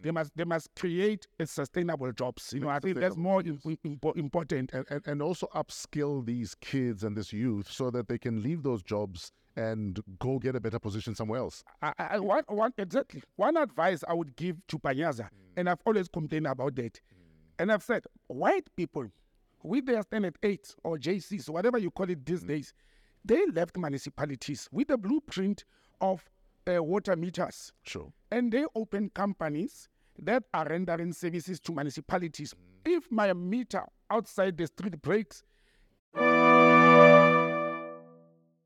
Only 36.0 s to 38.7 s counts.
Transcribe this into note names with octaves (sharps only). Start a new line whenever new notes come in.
E3 B3 D5